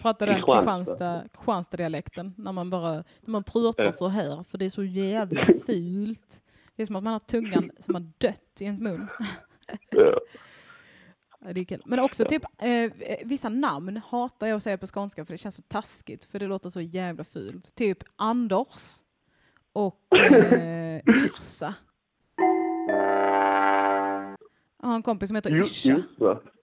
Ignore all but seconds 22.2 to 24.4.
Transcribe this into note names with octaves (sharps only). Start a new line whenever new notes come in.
E4 F#4 F#5
G2 D#5